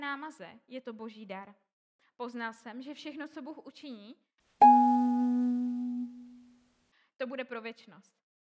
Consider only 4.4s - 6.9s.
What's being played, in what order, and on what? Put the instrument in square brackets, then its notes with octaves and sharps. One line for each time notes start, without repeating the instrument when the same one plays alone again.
[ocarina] B3 [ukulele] G#5